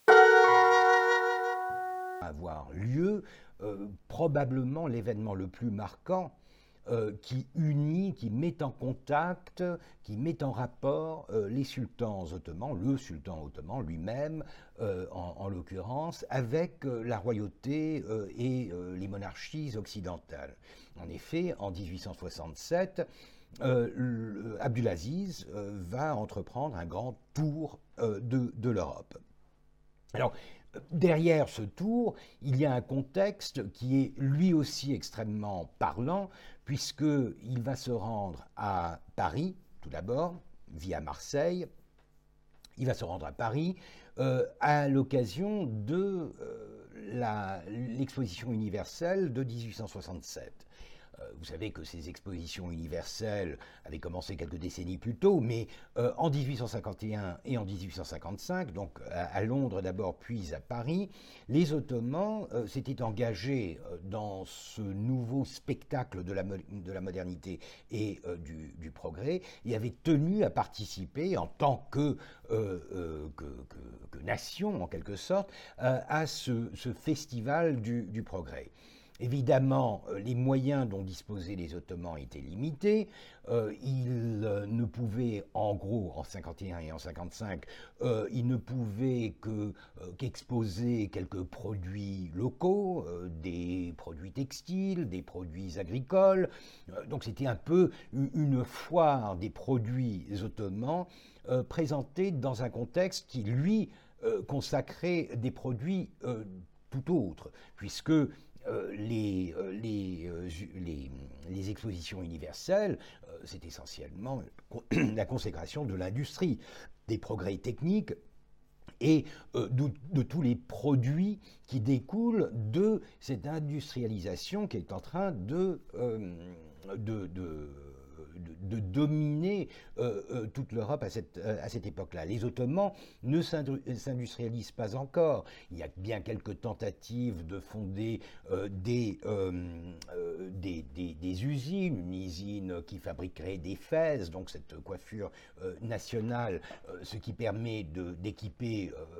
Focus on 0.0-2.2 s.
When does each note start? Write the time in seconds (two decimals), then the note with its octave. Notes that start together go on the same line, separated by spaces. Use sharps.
0.08 F#4 A4 A#4 F5 F#5
0.44 B5 C#6